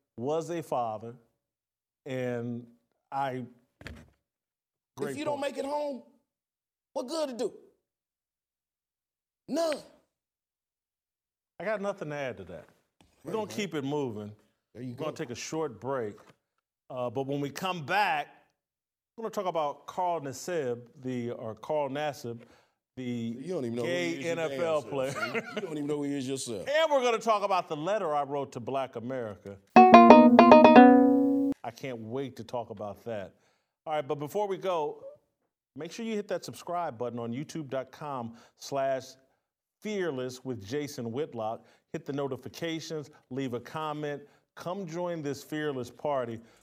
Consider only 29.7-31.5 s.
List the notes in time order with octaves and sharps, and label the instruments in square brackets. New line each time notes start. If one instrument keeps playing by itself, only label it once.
[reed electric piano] A#3 [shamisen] F#4
[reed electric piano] A#3 [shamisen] F4
[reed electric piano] B3 [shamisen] D#4
[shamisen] F4
D#4
D#4
[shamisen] B3 [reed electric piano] C#4